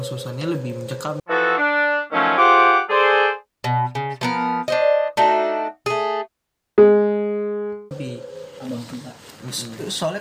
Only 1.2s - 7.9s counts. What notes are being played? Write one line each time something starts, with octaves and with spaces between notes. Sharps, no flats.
E3 F3 F#4 A4
D4
D#3 F3 F#3 A3 C#4
F4 G4 G#4 C5 F#5 D6
G#4 A4 C5 D5
B2
C#3
F3 B3 A#4
D4 C5 D#5
A3 D4 D#4 F#4
A3 G#4
G#3